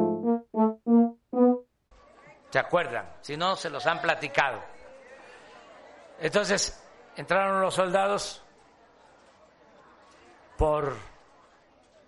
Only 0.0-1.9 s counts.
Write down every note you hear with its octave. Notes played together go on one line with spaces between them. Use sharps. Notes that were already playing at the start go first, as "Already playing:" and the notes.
Already playing: G#2 F3 A3
A#3
A3
A#3
B3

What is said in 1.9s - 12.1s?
se acuerdan, si no se los han platicado. Entonces entraron los soldados por